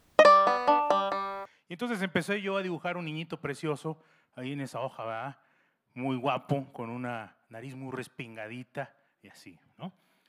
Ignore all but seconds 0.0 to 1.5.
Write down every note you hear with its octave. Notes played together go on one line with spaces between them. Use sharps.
D#5
G3 D5
B3
D4
G3
G3